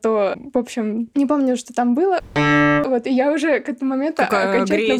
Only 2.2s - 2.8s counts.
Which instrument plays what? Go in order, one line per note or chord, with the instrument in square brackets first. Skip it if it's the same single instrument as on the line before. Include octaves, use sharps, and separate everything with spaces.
[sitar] D3